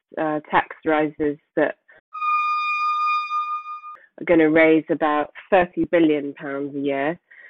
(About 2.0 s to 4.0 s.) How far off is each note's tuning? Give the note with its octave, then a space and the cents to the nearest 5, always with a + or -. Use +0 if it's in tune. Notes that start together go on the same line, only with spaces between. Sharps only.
D#6 -40